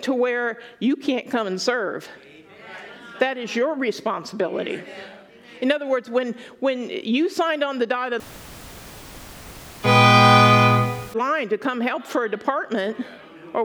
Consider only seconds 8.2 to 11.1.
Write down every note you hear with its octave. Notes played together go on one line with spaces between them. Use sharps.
A#2 G#3 B3 B4 G5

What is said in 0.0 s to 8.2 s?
to where you can't come and serve. That is your responsibility. In other words, when, when you signed on the dotted